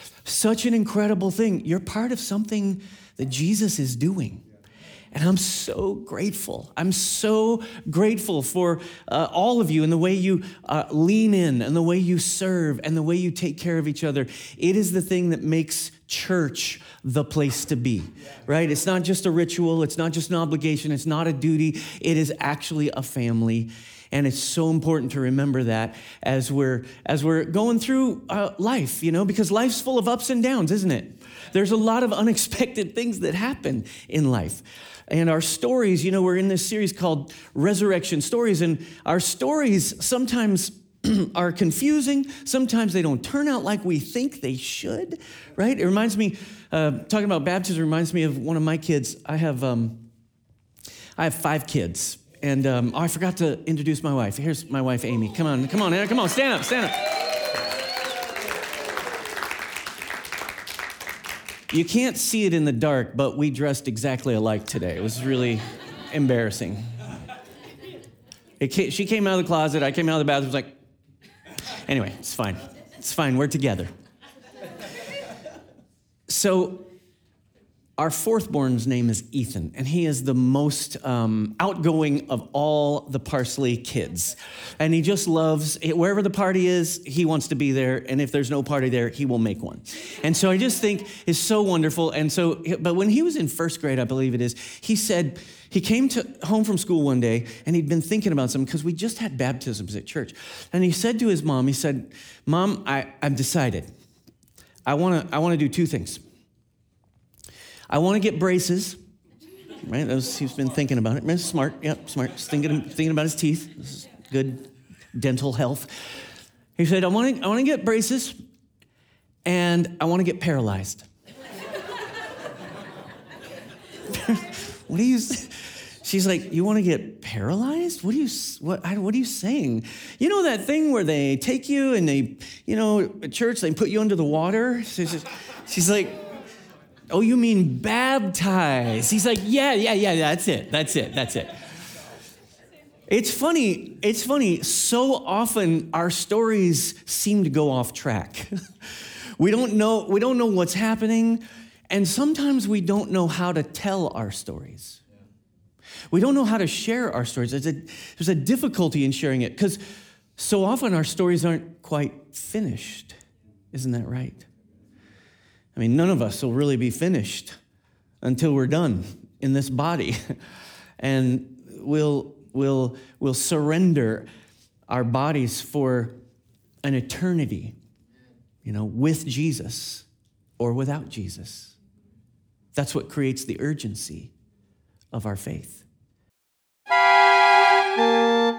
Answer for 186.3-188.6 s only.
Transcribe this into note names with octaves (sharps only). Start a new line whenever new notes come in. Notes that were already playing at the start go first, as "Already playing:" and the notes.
G4 F5 G#5 B5
A#3 A5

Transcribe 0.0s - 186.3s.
Such an incredible thing. You're part of something that Jesus is doing. And I'm so grateful. I'm so grateful for uh, all of you and the way you uh, lean in and the way you serve and the way you take care of each other. It is the thing that makes church the place to be, right? It's not just a ritual, it's not just an obligation, it's not a duty, it is actually a family. And it's so important to remember that as we're as we're going through uh, life, you know, because life's full of ups and downs, isn't it? There's a lot of unexpected things that happen in life. And our stories, you know, we're in this series called Resurrection Stories, and our stories sometimes are confusing. Sometimes they don't turn out like we think they should, right? It reminds me, uh, talking about baptism reminds me of one of my kids. I have, um, I have five kids. And um, oh, I forgot to introduce my wife. Here's my wife, Amy. Come on, come on, Anna, come on, stand up, stand up. You can't see it in the dark, but we dressed exactly alike today. It was really embarrassing. Came, she came out of the closet, I came out of the bathroom, was like, anyway, it's fine. It's fine, we're together. So our fourthborn's name is Ethan, and he is the most um, outgoing of all the Parsley kids. And he just loves, wherever the party is, he wants to be there. And if there's no party there, he will make one. And so I just think it's so wonderful. And so, but when he was in first grade, I believe it is, he said, he came to home from school one day and he'd been thinking about something because we just had baptisms at church. And he said to his mom, he said, Mom, I, I've decided. I want to I want to do two things. I want to get braces. Right? Was, he's been thinking about it. Smart. Yep, smart. Thinking, thinking about his teeth. This is good dental health. He said, I want to, I want to get braces and I want to get paralyzed. what do you She's like, you want to get paralyzed? What are you what what are you saying? You know that thing where they take you and they, you know, at church they put you under the water? She's like, Oh, you mean baptize? He's like, Yeah, yeah, yeah, that's it. That's it. That's it. It's funny, it's funny. So often our stories seem to go off track. we don't know, we don't know what's happening, and sometimes we don't know how to tell our stories. We don't know how to share our stories. There's a, there's a difficulty in sharing it because so often our stories aren't quite finished. Isn't that right? I mean, none of us will really be finished until we're done in this body. and we'll, we'll, we'll surrender our bodies for an eternity, you know, with Jesus or without Jesus. That's what creates the urgency of our faith.